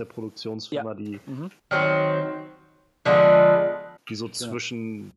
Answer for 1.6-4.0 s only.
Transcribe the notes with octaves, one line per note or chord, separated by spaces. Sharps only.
D#3 F#3 A3 C4
D3 F3 G#3 B3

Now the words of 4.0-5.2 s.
die so genau. zwischen genau.